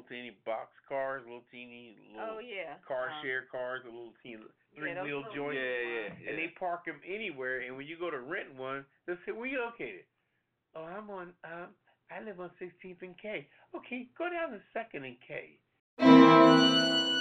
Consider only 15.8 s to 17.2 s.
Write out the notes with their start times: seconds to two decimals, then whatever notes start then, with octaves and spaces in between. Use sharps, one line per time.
16.01 E3 A#3 C4 E4
16.44 F#6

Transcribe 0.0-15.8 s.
teeny box cars, little teeny little Oh yeah. car Um, share cars, a little teeny three those wheel little- joint. Yeah, yeah, yeah. And they park them anywhere. And when you go to rent one, they'll say, "Where you located?" Oh, I'm on. Um, I live on 16th and K. Okay, go down to Second and K.